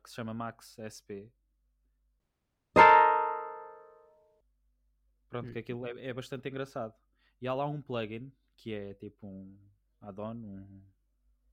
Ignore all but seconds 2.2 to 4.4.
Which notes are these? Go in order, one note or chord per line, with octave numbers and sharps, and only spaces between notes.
A4 A#4 C5 D#5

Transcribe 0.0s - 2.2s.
que se chama Max SP.